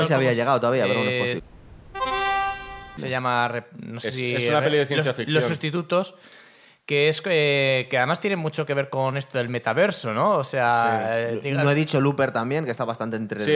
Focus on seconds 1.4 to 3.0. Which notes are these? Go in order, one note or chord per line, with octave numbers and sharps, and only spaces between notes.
G4
C5
C4
G4